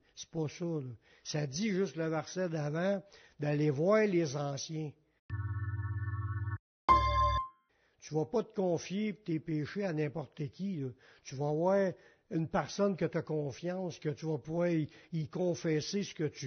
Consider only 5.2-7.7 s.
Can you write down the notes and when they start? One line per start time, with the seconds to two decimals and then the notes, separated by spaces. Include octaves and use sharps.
5.30 F#2 A2
6.89 C2 G#2 D5 C6